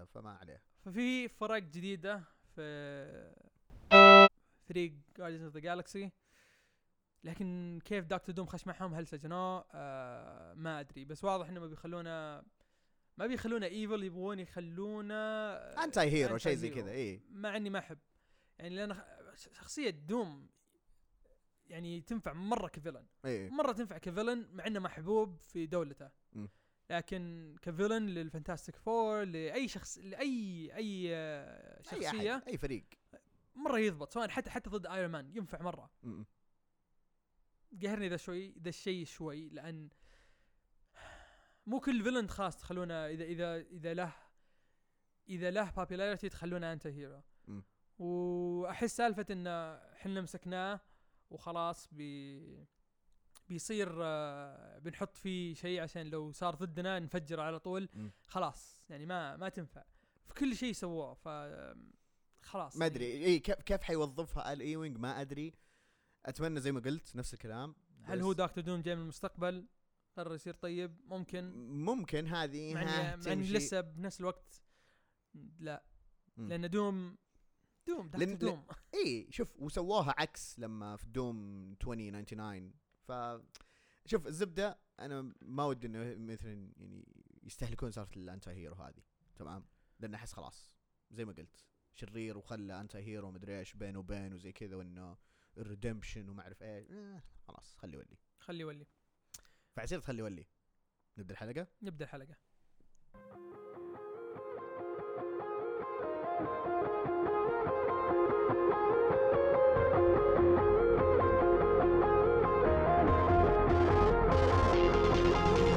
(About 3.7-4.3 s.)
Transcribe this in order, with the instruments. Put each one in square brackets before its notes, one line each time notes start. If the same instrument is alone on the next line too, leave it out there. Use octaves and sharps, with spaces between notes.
[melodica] G3 [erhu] E5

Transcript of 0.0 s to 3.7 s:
فما عليه. ففي فرق جديدة في